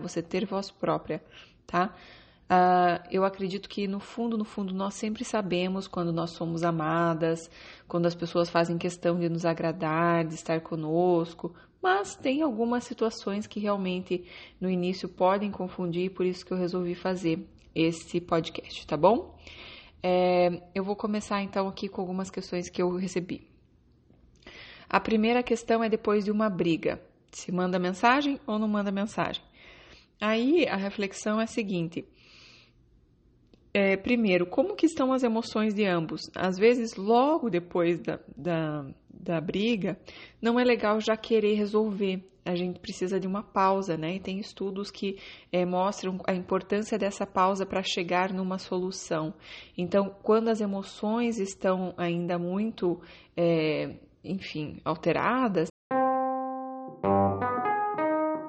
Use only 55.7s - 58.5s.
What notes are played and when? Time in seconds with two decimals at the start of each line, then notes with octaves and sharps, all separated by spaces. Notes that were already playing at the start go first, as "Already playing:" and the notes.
55.91 C4
57.04 G2
57.42 B3
57.65 G#4
57.98 D#4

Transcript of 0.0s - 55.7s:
você ter voz própria, tá? Uh, eu acredito que no fundo, no fundo, nós sempre sabemos quando nós somos amadas, quando as pessoas fazem questão de nos agradar, de estar conosco, mas tem algumas situações que realmente no início podem confundir, por isso que eu resolvi fazer esse podcast, tá bom? É, eu vou começar então aqui com algumas questões que eu recebi. A primeira questão é depois de uma briga: se manda mensagem ou não manda mensagem. Aí a reflexão é a seguinte: é, primeiro, como que estão as emoções de ambos? Às vezes, logo depois da, da, da briga, não é legal já querer resolver. A gente precisa de uma pausa, né? E tem estudos que é, mostram a importância dessa pausa para chegar numa solução. Então, quando as emoções estão ainda muito é, enfim, alteradas,